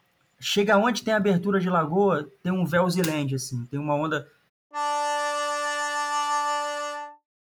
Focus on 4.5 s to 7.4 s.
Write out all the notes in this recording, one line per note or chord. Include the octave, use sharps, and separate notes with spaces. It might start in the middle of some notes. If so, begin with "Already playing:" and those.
D4 D5 A5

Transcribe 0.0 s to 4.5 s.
Chega onde tem abertura de lagoa, tem um Velzeland, assim, tem uma onda,